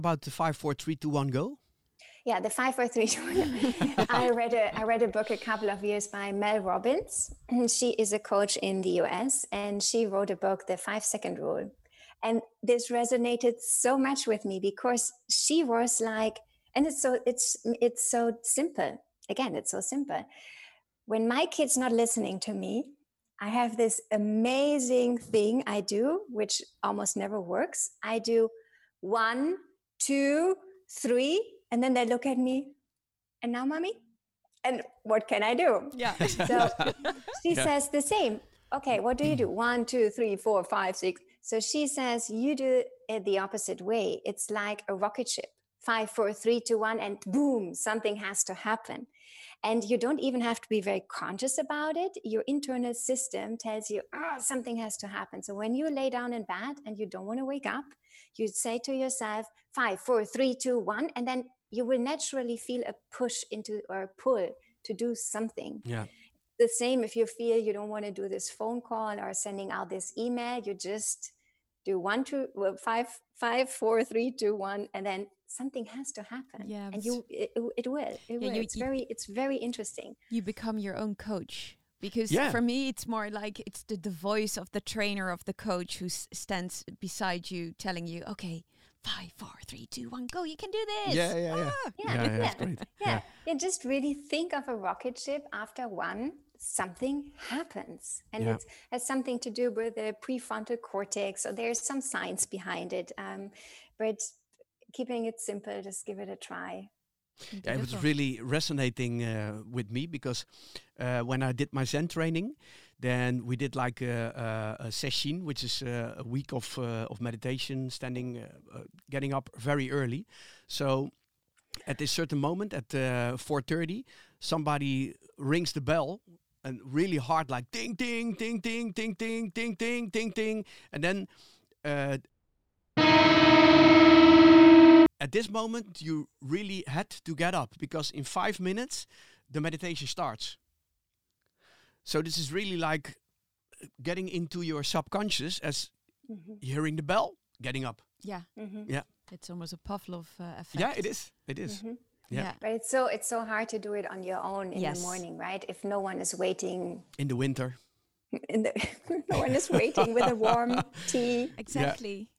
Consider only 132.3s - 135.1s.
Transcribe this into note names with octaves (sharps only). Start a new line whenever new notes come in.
D#4 E4